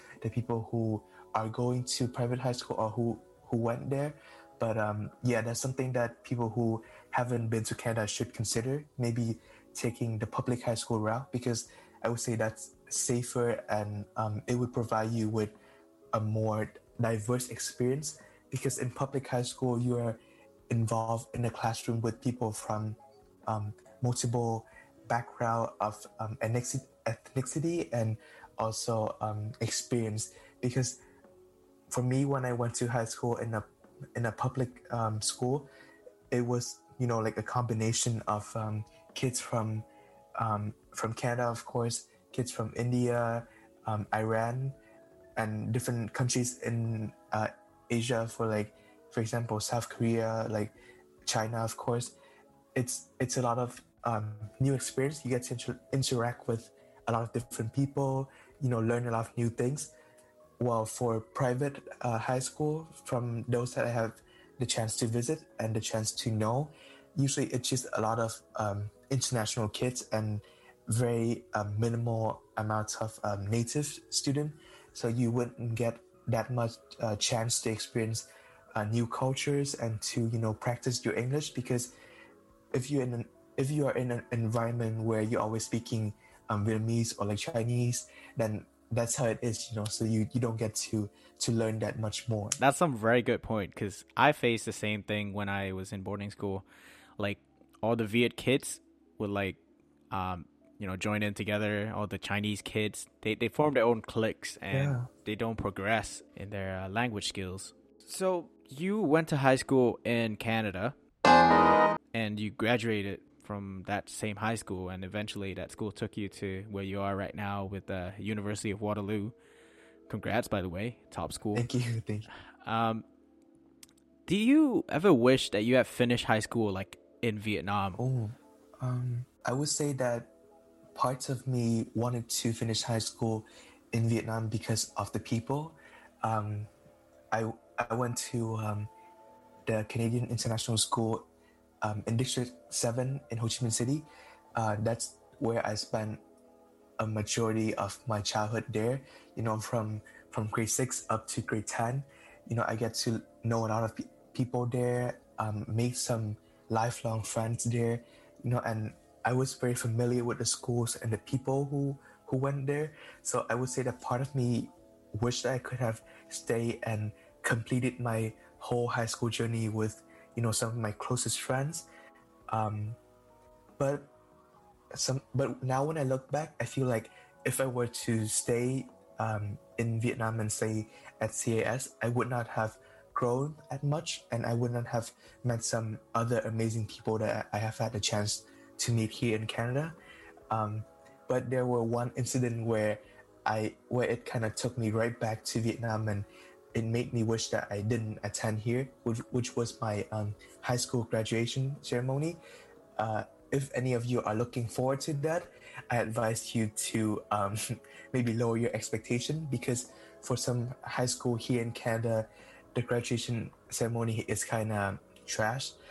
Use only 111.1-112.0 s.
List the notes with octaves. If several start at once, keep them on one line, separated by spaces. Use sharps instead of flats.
E2 D4 G#4 C5 A5
G#3 B3 D#4 A#4 D#5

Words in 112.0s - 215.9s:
and you graduated from that same high school, and eventually that school took you to where you are right now with the University of Waterloo. Congrats, by the way, top school. Thank you. Thank you. Um, do you ever wish that you had finished high school like in Vietnam? Oh, um, I would say that parts of me wanted to finish high school in Vietnam because of the people. Um, I I went to um, the Canadian International School um, in District 7 in Ho Chi Minh City. Uh, that's where I spent a majority of my childhood there. You know, from from grade six up to grade ten. You know, I get to know a lot of pe- people there, um, make some lifelong friends there. You know, and I was very familiar with the schools and the people who who went there. So I would say that part of me wished I could have stayed and completed my whole high school journey with you know some of my closest friends um, but some but now when i look back i feel like if i were to stay um, in vietnam and stay at cas i would not have grown as much and i would not have met some other amazing people that i have had the chance to meet here in canada um, but there were one incident where i where it kind of took me right back to vietnam and it made me wish that I didn't attend here, which, which was my um, high school graduation ceremony. Uh, if any of you are looking forward to that, I advise you to um, maybe lower your expectation because for some high school here in Canada, the graduation ceremony is kind of trash.